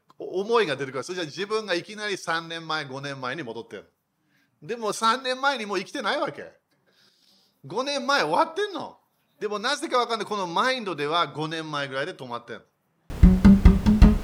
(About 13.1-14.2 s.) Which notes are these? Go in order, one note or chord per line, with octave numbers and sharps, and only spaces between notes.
F#3
G3
G3
G#3
G#3